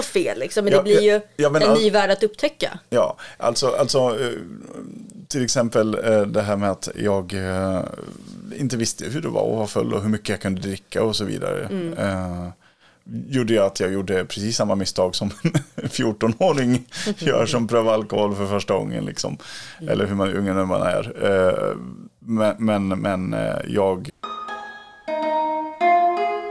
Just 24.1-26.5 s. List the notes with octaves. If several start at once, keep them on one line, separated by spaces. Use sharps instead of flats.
D#6
G#5
D#4
D#4
F4
G#4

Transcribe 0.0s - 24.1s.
fel liksom. Men ja, det blir ju ja, men, en ny värld att upptäcka. Ja, alltså, alltså eh, till exempel det här med att jag inte visste hur det var att vara full och hur mycket jag kunde dricka och så vidare. Eh, gjorde jag att jag gjorde precis samma misstag som en 14-åring gör som prövar alkohol för första gången. Liksom. Eller hur man, än man är. Eh, men men, men eh, jag